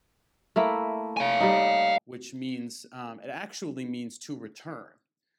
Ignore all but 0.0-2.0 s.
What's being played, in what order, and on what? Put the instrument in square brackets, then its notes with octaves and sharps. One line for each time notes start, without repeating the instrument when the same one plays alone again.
[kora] A3 A#3 E4
[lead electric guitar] F5 G#5
[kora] G3 D#4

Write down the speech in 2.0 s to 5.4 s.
which means, um, it actually means to return.